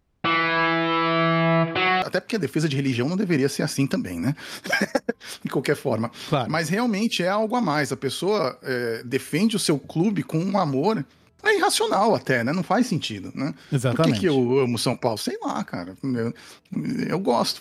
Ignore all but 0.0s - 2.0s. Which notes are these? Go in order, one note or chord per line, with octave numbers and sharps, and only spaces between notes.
E3
F#3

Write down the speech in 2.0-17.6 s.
Até porque a defesa de religião não deveria ser assim também, né? de qualquer forma. Claro. Mas realmente é algo a mais. A pessoa é, defende o seu clube com um amor. É irracional até, né? Não faz sentido, né? Por Exatamente. que, que eu amo São Paulo? Sei lá, cara. Eu, eu gosto.